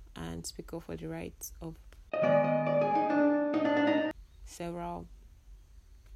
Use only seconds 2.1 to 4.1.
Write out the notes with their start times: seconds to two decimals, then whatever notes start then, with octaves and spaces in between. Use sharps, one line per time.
2.14 D#5
2.22 D#3 G#3 B3 D5
2.44 D#5
2.66 D5
2.81 G#4
2.95 D#4
3.10 D4
3.54 D#4
3.65 D4
3.77 D4
3.87 D#4